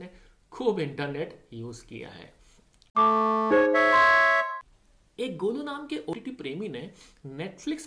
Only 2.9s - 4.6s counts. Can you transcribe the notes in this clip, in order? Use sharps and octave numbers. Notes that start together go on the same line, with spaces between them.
A3 D6
D#4 G#4 C5 C#5
C#5 E5
C6 G#6